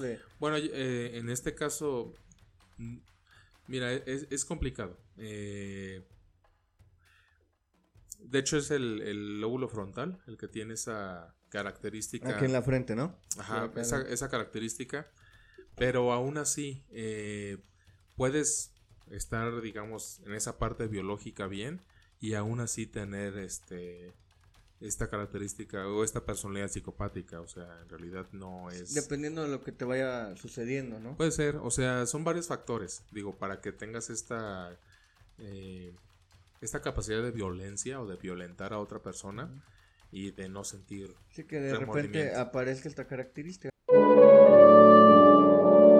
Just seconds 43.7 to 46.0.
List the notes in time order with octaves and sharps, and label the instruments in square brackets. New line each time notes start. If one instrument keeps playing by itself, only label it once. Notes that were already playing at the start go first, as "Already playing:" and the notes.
[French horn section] D2 D3 G#3 B4
C#5
A2 F#3 A3 D4 D5
F#2 D3 G#3 D4
G#2 F#3 A3 D4 D5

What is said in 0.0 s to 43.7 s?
De... Bueno, eh, en este caso, mm, mira, es, complicado. Eh, de hecho, es el, lóbulo frontal el que tiene esa característica. Aquí en la frente, ¿no? Ajá, esa, esa, característica. Pero aún así, eh, puedes estar, digamos, en esa parte biológica bien y aún así tener este esta característica o esta personalidad psicopática. O sea, en realidad no es... Dependiendo de lo que te vaya sucediendo, ¿no? Puede ser, o sea, son varios factores, digo, para que tengas esta... Eh, esta capacidad de violencia o de violentar a otra persona y de no sentir. Sí, que de repente aparezca esta característica.